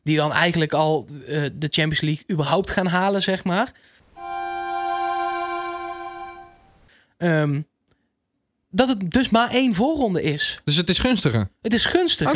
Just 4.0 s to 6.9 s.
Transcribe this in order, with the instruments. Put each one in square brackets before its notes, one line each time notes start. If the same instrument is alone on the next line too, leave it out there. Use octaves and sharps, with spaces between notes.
[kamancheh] F4 G5